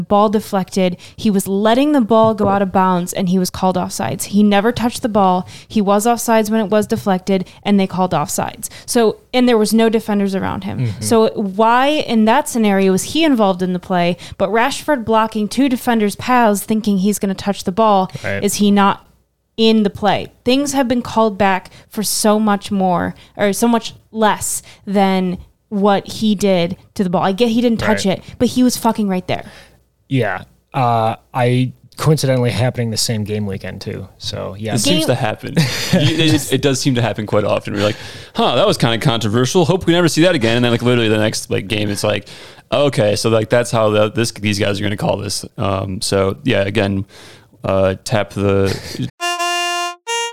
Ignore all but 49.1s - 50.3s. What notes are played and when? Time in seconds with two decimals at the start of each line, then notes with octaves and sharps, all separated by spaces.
49.21 F4
49.39 F4
50.08 A#4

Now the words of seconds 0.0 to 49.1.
ball deflected. He was letting the ball go out of bounds and he was called offsides. He never touched the ball. He was offsides when it was deflected and they called offsides. So, and there was no defenders around him. Mm-hmm. So, why in that scenario was he involved in the play, but Rashford blocking two defenders' paths thinking he's going to touch the ball? Right. Is he not in the play. Things have been called back for so much more or so much less than what he did to the ball. I get he didn't touch Right. it, but he was fucking right there. Yeah. Uh, I coincidentally happening the same game weekend too. So yeah. It seems to happen. it, it, it does seem to happen quite often. We're like, huh, that was kind of controversial. Hope we never see that again. And then like literally the next like game, it's like, okay, so like that's how the, this these guys are going to call this. Um, so yeah, again, uh, tap the